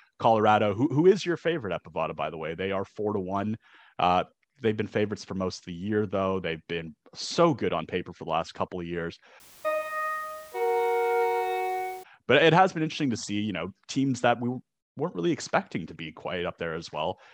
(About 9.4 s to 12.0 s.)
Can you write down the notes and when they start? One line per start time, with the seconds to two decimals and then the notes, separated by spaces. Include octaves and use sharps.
9.65 D#5
10.55 F#4 A#4